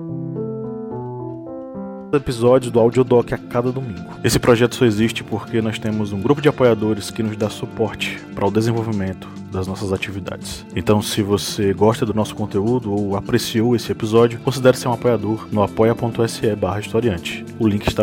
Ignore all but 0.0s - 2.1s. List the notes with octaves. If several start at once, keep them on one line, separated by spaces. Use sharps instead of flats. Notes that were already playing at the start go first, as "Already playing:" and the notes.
Already playing: E3
C3
A3
B3
B2
E4
C4
G3